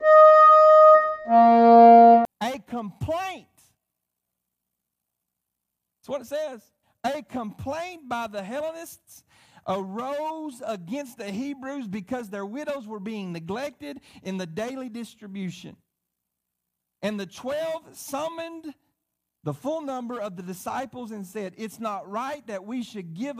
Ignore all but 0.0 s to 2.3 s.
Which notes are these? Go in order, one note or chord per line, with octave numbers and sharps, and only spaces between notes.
D#5
A#3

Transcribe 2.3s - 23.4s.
a complaint. That's what it says. A complaint by the Hellenists arose against the Hebrews because their widows were being neglected in the daily distribution. And the twelve summoned the full number of the disciples and said, It's not right that we should give